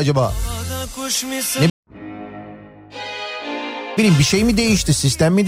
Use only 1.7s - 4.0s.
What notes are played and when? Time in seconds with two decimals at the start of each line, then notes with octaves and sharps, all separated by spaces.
1.89 G#1 G#2
2.93 G#4 B4 D#5 G5 G#5
3.41 A#3 C4 D4 F4 G#4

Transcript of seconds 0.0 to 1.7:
acaba? Ne